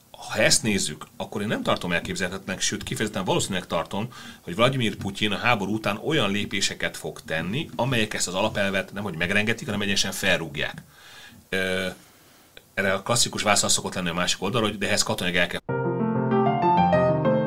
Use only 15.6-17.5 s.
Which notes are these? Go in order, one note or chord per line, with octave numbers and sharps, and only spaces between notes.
C3 A#4
F3
A3
C3
A3 G4
D3 F5
F3 A5
F2 G5
C3 D#5
D#3
A3 C5